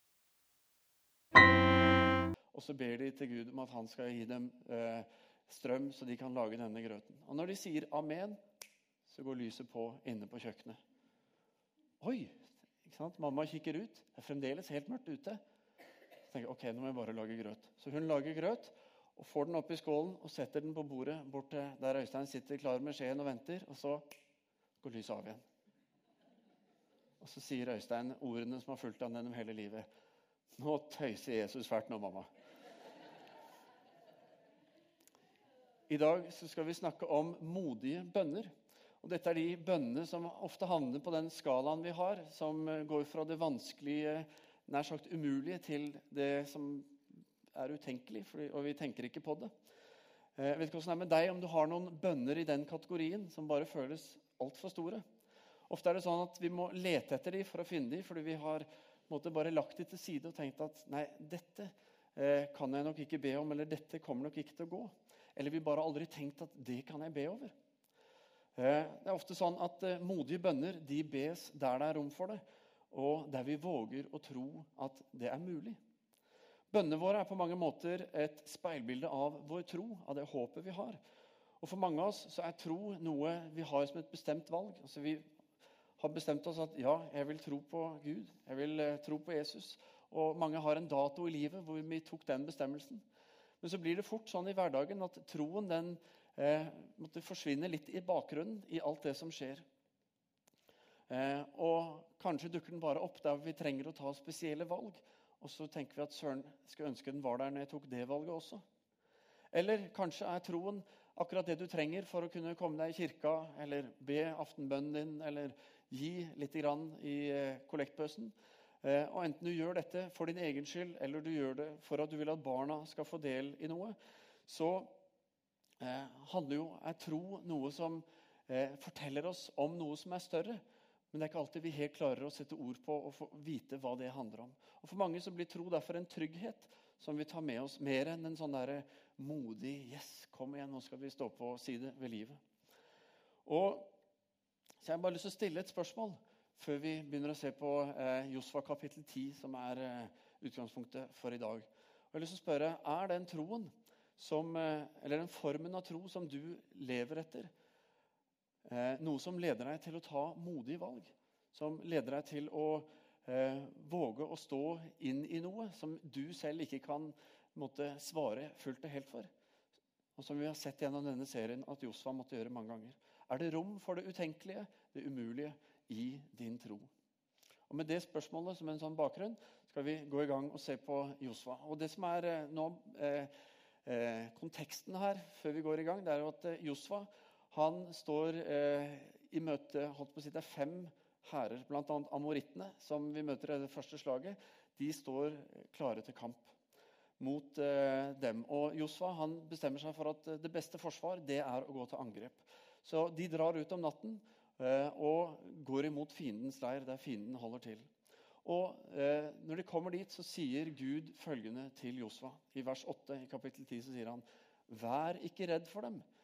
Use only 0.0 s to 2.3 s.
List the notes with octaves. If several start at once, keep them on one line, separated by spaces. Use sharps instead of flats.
F#2 C4 E4 C6 A#6 B6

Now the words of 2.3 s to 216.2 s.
Og så ber de til Gud om at han skal gi dem eh, strøm, så de kan lage denne grøten. Og når de sier amen, så går lyset på inne på kjøkkenet. Oi! ikke sant? Mamma kikker ut. Det er fremdeles helt mørkt ute. Så tenker jeg, ok, nå må jeg bare lage grøt. Så hun lager grøt og får den oppi skålen og setter den på bordet bort der Øystein sitter klar med skjeen og venter. Og så går lyset av igjen. Og så sier Øystein ordene som har fulgt han gjennom hele livet. Nå tøyser Jesus fælt nå, mamma. I dag skal vi snakke om modige bønner. Og dette er de bønnene som ofte havner på den skalaen vi har, som går fra det vanskelige, nær sagt umulige, til det som er utenkelig, og vi tenker ikke på det. Eh, jeg vet ikke hvordan det er med deg, om du har noen bønner i den kategorien som bare føles altfor store. Ofte er det sånn at vi må lete etter dem for å finne dem, fordi vi har måte, bare lagt dem til side og tenkt at nei, dette eh, kan jeg nok ikke be om, eller dette kommer nok ikke til å gå. Eller vi bare aldri tenkt at det kan jeg be over. Eh, det er ofte sånn at eh, modige bønner de bes der det er rom for det, og der vi våger å tro at det er mulig. Bønnene våre er på mange måter et speilbilde av vår tro, av det håpet vi har. Og For mange av oss så er tro noe vi har som et bestemt valg. Altså Vi har bestemt oss at ja, jeg vil tro på Gud, jeg vil eh, tro på Jesus. Og mange har en dato i livet hvor vi tok den bestemmelsen. Men så blir det fort sånn i hverdagen at troen den eh, måtte forsvinne litt i bakgrunnen i alt det som skjer. Eh, og kanskje dukker den bare opp der vi trenger å ta spesielle valg. Og så tenker vi at søren, skulle ønske den var der når jeg tok det valget også. Eller kanskje er troen akkurat det du trenger for å kunne komme deg i kirka, eller be aftenbønnen din, eller gi litt i eh, kollektbøssen. Eh, og Enten du gjør dette for din egen skyld eller du gjør det for at du vil at barna skal få del i noe, så eh, handler jo, er tro noe som forteller oss om noe som er større. Men det er ikke alltid vi helt klarer å sette ord på og vite hva det handler om. Og For mange så blir tro derfor en trygghet som vi tar med oss mer enn en sånn der modig 'Yes, kom igjen, nå skal vi stå på og si det ved livet'. Og Så jeg har bare lyst til å stille et spørsmål før vi begynner å se på eh, Josfa kapittel 10, som er eh, utgangspunktet for i dag. Og jeg har lyst til å spørre, Er den troen som, eh, eller den formen av tro som du lever etter, eh, noe som leder deg til å ta modige valg? Som leder deg til å våge å stå inn i noe som du selv ikke kan måtte svare fullt og helt for? Og som vi har sett gjennom denne serien at Josfa måtte gjøre mange ganger. Er det rom for det utenkelige, det umulige, i din tro? Og Med det spørsmålet som en sånn bakgrunn skal vi gå i gang og se på Josfa. Og det som er eh, nå eh, eh, Konteksten her før vi går i gang, det er at eh, Josfa han står eh, i møte holdt på å si, Det er fem hærer, bl.a. amorittene, som vi møter i det første slaget. De står klare til kamp mot eh, dem. Og Josfa han bestemmer seg for at det beste forsvar det er å gå til angrep. Så de drar ut om natten eh, og går imot fiendens leir, der fienden holder til. Og eh, Når de kommer dit, så sier Gud følgende til Josfa. I vers 8 i kapittel 10 så sier han.: Vær ikke redd for dem.